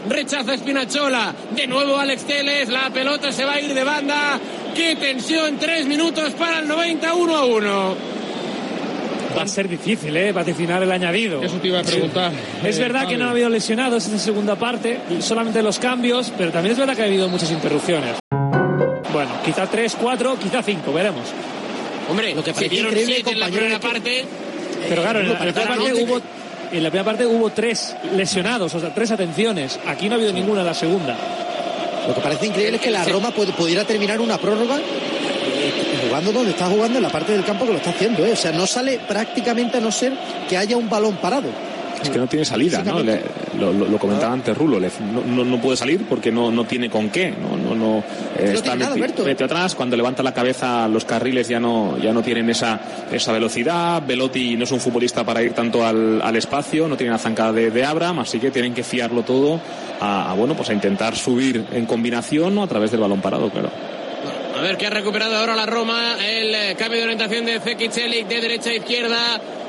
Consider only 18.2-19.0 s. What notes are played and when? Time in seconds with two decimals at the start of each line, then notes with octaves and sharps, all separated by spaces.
18.32 C#3
18.52 G1 F#3 C4 F#4 G4 F#6
18.81 C5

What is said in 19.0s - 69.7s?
Bueno, quizá tres, cuatro, quizá cinco, veremos. Hombre, lo que pareció increíble, en la primera parte. Pero claro, en la, primera parte hubo, en la primera parte hubo tres lesionados, o sea, tres atenciones. Aquí no ha habido ninguna en la segunda. Lo que parece increíble es que la Roma pudiera terminar una prórroga jugando donde está jugando en la parte del campo que lo está haciendo. ¿eh? O sea, no sale prácticamente a no ser que haya un balón parado. Es que no tiene salida, ¿no? lo, comentaba antes Rulo, no, no, puede salir porque no, no tiene con qué, no, no, no eh, está metido atrás, cuando levanta la cabeza los carriles ya no, ya no tienen esa, esa velocidad, Velotti no es un futbolista para ir tanto al, al espacio, no tiene la zancada de, de, Abraham, así que tienen que fiarlo todo a, a, bueno, pues a intentar subir en combinación o a través del balón parado, claro. A ver qué ha recuperado ahora la Roma. El eh, cambio de orientación de Zekicelik de derecha a izquierda.